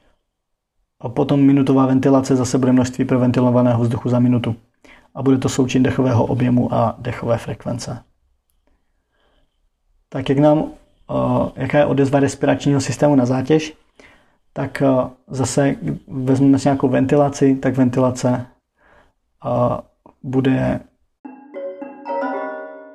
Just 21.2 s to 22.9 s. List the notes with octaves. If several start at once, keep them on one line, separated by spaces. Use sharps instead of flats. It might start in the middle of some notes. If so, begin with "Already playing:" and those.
D4
F#4 C#5
D4
A#4 C#5 F5 G#5 A#5
C#4 C5 D#5 F5 B5 E6
G4 D#5